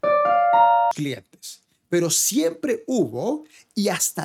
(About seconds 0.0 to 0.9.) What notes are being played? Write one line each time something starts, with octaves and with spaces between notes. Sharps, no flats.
D5
F5
A#5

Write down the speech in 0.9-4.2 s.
clientes. Pero siempre hubo y hasta